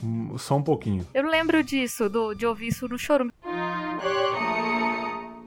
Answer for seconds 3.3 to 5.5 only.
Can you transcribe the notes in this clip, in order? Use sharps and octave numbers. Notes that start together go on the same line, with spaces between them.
F3 D#4 F4
G4 C#5 D5 C6 F#6
A#1 A3 A#5 D#6 C#7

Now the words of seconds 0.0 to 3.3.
Hum, Só um pouquinho. Eu lembro disso, do, de ouvir isso no chorume.